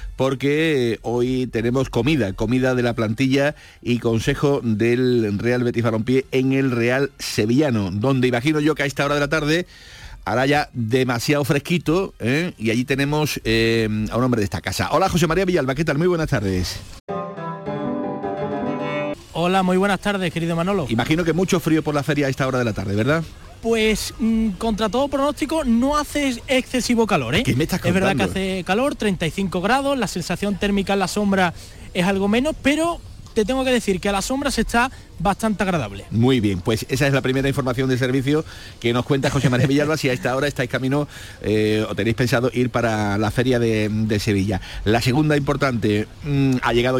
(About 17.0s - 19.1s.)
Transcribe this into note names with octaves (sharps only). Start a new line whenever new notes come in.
F3 G3 G4
E3
D3 G#3 G#4
B3 B4
G3 G4
C#3 G3 G4
D3
G#3 G#4
C#3
B3 B4
D3
D3